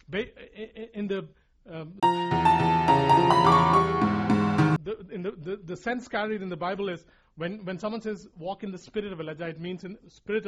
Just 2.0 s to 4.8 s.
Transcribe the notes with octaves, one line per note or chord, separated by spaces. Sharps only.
F3 A#5
E2
A5
E2
C#3 A#5
A#5
F3
B5
E2 D6
C#6
G3 C#6
G#2
G#2
D#3